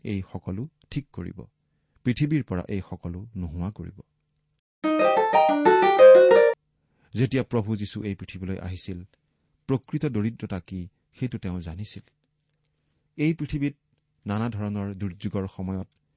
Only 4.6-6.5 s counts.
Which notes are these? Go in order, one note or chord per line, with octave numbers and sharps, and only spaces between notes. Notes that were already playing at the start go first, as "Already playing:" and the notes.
D#4
G4 C5 D#5
A4
D#5 G5 A#5
D4
F#4 A4
G4
C5 D#5
F#4
A#4 D5